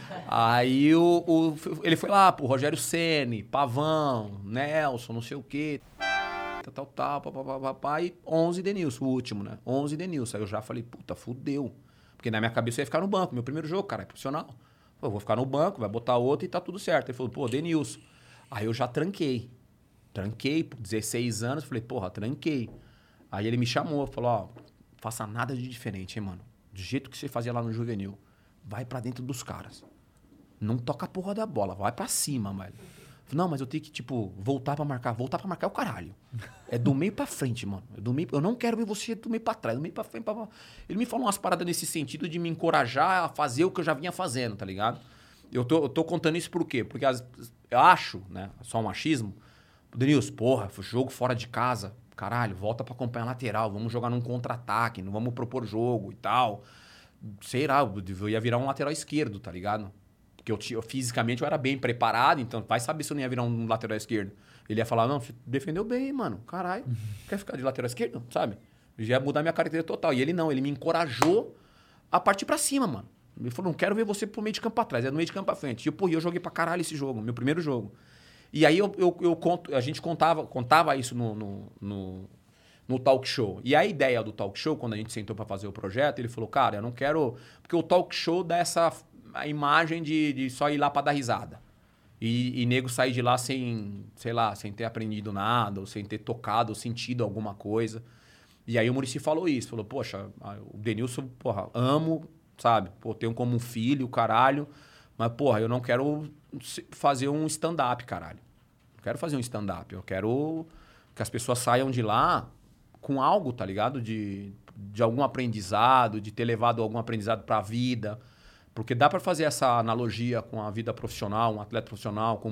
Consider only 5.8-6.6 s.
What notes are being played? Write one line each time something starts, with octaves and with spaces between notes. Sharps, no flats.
G3 D4 F4 E5 G5